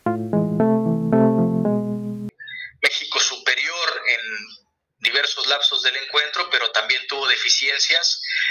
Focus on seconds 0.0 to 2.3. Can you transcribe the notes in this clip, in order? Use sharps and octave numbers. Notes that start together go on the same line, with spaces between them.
A2 F4
E3 G#3
C3 A3
E3
C3 A3
F3
B2 G#3